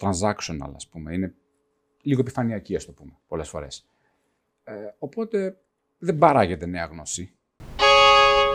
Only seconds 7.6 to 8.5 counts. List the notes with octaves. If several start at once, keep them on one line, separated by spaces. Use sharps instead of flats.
G#4 C#5